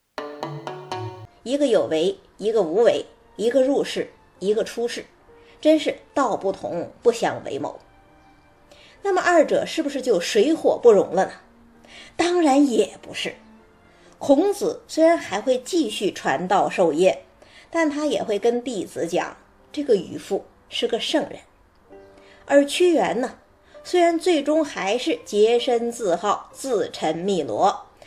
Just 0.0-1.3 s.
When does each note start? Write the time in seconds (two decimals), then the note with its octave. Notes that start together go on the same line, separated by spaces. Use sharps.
0.18 D3
0.43 D3 E3
0.67 F#3
0.92 A2 F#3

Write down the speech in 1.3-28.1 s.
一个有为，一个无为，一个入世，一个出世，真是道不同不相为谋。那么二者是不是就水火不容了呢？当然也不是。孔子虽然还会继续传道授业，但他也会跟弟子讲，这个渔父是个圣人。而屈原呢，虽然最终还是洁身自好、自沉汨罗，